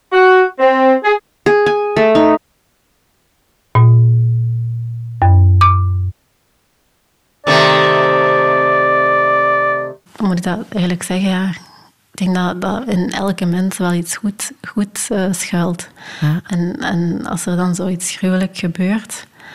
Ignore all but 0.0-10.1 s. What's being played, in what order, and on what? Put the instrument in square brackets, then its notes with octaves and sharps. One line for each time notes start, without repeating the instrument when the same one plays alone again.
[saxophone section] F#4
C4
G#4
[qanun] G#4
G#5
A3
D#4
[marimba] A#2
F#2
D6
[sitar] C3 D#3 A3 [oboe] D5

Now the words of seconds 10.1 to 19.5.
moet ik dat eigenlijk zeggen? Ja, ik denk dat, dat in elke mens wel iets goed, goed eh, schuilt. Ja. En, en als er dan zoiets gruwelijk gebeurt,